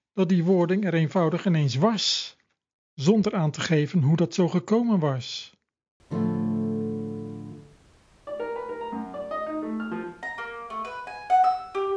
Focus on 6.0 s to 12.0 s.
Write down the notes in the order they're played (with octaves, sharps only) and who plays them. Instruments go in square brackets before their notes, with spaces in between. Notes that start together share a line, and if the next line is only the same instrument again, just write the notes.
[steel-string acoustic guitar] A2 D3 F3 G3 A3
[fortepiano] D5
A#4
B4
A#4
A#5
F#2
D5
D#5
D#4
A3
F6
F3
[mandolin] A#5
A#3
A3
B4
G#5
F#5
E6
G4